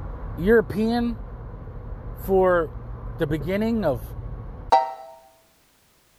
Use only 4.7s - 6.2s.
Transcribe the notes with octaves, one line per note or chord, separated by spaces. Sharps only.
E5 G5 A#5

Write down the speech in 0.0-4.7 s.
European for the beginning of